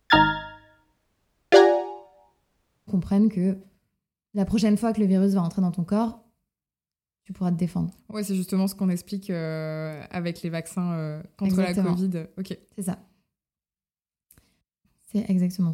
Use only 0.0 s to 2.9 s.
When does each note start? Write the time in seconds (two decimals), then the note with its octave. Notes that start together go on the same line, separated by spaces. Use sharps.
0.10 G#1 D#4 A#5 F6 G#6 A6
1.52 F4 G4 D5 F#5 G#5 A#5